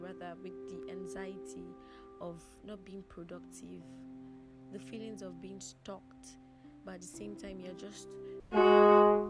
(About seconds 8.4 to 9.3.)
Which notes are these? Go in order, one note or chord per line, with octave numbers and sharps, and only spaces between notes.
G#3 F#4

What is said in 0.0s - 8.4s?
rather with the anxiety of not being productive, the feelings of being stuck, but at the same time you're just